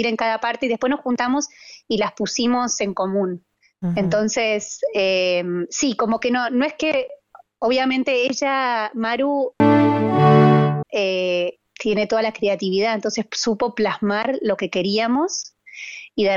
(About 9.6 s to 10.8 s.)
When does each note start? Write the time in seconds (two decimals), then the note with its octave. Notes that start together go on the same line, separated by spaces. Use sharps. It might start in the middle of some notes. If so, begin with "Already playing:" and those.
Already playing: A2 A3 D4
10.11 D3 A3 F#4